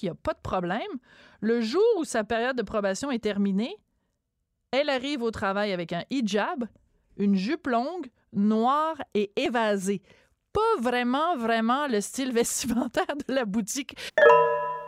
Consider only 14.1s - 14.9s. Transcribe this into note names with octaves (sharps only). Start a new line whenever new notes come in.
A#4 D5 D#5 B5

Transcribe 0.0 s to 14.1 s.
il n'y a pas de problème. Le jour où sa période de probation est terminée, elle arrive au travail avec un hijab, une jupe longue, noire et évasée pas vraiment, vraiment le style vestimentaire de la boutique